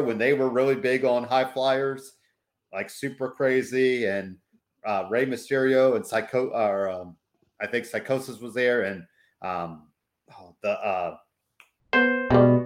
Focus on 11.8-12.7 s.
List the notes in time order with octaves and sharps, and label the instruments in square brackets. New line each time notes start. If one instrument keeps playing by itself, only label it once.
[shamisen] B3 [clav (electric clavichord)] C5
[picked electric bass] B2 [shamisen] G3 G#3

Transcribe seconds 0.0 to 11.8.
when they were really big on high flyers, like super crazy and uh, Rey Mysterio and Psycho, or um, I think Psicosis was there, and um, oh, the uh,